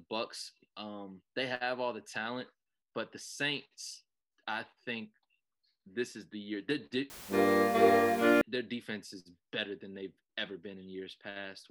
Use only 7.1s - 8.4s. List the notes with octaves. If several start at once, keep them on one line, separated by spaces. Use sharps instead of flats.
G2 G3 A#3 F4
G2 G3 A#3 F4
A#2 A#3 D4 F4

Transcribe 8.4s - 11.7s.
their defense is better than they've ever been in years past